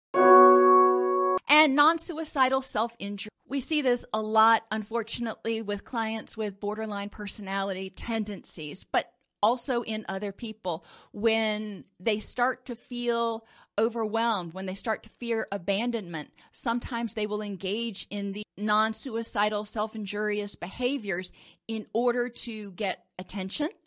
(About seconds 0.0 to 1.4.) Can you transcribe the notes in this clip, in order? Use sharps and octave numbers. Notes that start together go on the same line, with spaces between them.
B3 F#4 C#5